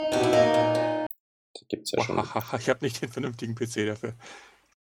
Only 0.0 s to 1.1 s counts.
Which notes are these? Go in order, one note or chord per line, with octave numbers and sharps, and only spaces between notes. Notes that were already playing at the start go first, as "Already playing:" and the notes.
Already playing: D#4
B2 G4
E4
A#3 D#4
A#2
A#2